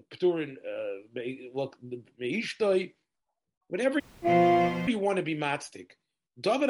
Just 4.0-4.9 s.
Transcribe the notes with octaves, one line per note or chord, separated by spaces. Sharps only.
B2 F3 F4 C5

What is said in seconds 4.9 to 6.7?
you want to be matzdik. David